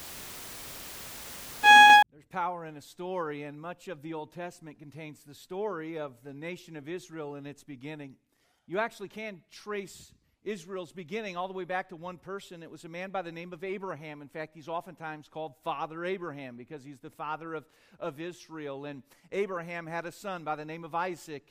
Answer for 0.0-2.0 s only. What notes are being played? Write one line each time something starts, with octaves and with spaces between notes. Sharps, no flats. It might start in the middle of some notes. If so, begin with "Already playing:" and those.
G#5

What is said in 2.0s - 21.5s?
There's power in a story, and much of the Old Testament contains the story of the nation of Israel in its beginning. You actually can trace Israel's beginning all the way back to one person. It was a man by the name of Abraham. In fact, he's oftentimes called Father Abraham because he's the father of, of Israel. And Abraham had a son by the name of Isaac.